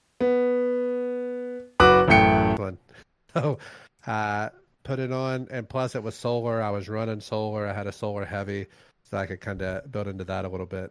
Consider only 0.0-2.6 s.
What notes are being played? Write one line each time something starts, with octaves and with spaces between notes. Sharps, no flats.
B3
F#1 F#4 B4 D6 F#6 F#7
A1 F#2 A3 G5 C#7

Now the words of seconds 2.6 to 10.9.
one. So uh, put it on, and plus it was solar. I was running solar. I had a solar heavy, so I could kind of build into that a little bit.